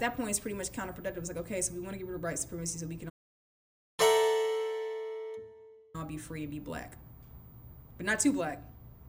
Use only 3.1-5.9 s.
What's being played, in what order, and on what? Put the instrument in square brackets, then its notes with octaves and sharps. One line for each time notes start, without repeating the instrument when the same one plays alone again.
[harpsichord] A4 C5 D5 E5 F#5 A#5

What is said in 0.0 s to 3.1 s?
that point it's pretty much counterproductive. It's like okay so we want to get rid of white supremacy so we can